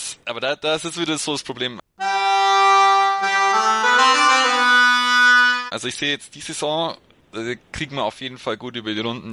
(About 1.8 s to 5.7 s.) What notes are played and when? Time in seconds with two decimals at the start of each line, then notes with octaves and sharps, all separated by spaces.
2.00 G3 G4
3.22 G3 G4
3.53 A3 A4
3.83 B3 B4
3.98 C4 C5
4.13 D4 D5
4.29 C4 C5
4.44 B3 B4